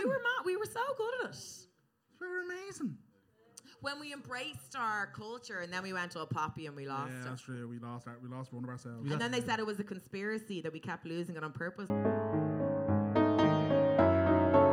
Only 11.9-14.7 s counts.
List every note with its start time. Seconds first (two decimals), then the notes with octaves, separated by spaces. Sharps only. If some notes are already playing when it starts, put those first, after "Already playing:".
Already playing: G#2 C#4 G#4
12.05 A3
12.33 D#3
12.60 C#4
12.88 G#2
13.15 A3 D#4
13.39 D#3 D#4
13.70 C#4
13.99 F#2 E4
14.26 F#3 D#4
14.53 C#3 A4 C#5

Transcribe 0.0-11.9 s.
We were mad. We were so good at it. We were amazing. When we embraced our culture and then we went all poppy and we lost yeah, it. that's true. We lost our, we lost one of ourselves. And then they said it was a conspiracy that we kept losing it on purpose